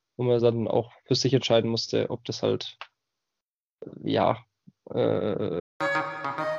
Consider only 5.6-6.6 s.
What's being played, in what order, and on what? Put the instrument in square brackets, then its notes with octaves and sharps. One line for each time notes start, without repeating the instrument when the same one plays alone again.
[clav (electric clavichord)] D#3 [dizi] C#5
[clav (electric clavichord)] D#3
C#3
[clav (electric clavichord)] D#3 [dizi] D#5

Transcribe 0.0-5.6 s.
wo man dann auch für sich entscheiden musste, ob das halt, ja, äh,